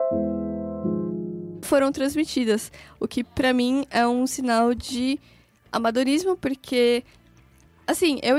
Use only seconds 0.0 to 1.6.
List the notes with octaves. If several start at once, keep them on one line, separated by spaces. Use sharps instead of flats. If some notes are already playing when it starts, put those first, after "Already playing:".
Already playing: C5 E5
E2 E3 G#3
G#1 G#2 F3 G#3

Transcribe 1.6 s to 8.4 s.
foram transmitidas, o que pra mim é um sinal de amadorismo, porque Assim, eu